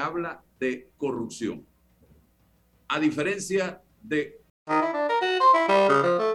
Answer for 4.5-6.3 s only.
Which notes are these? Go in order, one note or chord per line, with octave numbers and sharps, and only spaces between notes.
D#3
E4
D4
A#4
F#4
C5
E4
G3
C#3
F3
A3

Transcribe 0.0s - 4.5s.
habla de corrupción. A diferencia de